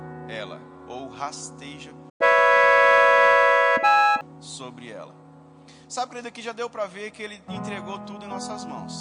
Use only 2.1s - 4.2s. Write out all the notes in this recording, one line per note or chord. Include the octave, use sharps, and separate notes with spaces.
B4 C#5 E5
G#5 E6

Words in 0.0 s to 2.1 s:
ela, ou rasteja